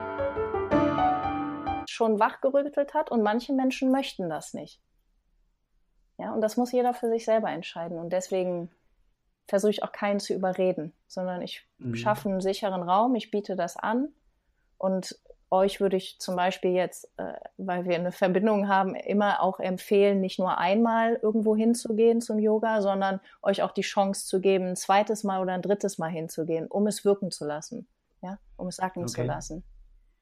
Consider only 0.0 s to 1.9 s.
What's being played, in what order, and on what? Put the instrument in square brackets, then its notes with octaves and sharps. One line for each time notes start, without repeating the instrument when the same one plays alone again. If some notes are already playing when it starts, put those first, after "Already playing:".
Already playing: [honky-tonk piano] G2 A3
[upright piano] C#5
A4
G4
[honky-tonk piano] C#3 E3 A3 D4 [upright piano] D5
[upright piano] F#5
G5
G5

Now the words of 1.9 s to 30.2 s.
schon wachgerüttelt hat und manche Menschen möchten das nicht. Ja, und das muss jeder für sich selber entscheiden und deswegen versuche ich auch keinen zu überreden, sondern ich mhm. schaffe einen sicheren Raum, ich biete das an und euch würde ich zum Beispiel jetzt, äh, weil wir eine Verbindung haben, immer auch empfehlen, nicht nur einmal irgendwo hinzugehen zum Yoga, sondern euch auch die Chance zu geben, ein zweites Mal oder ein drittes Mal hinzugehen, um es wirken zu lassen, ja, um es sacken okay. zu lassen.